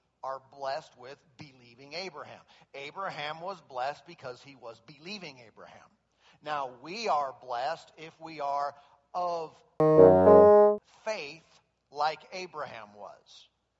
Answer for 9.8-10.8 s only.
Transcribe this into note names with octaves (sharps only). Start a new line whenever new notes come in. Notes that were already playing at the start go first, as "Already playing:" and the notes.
Already playing: D#3
F#2
G#3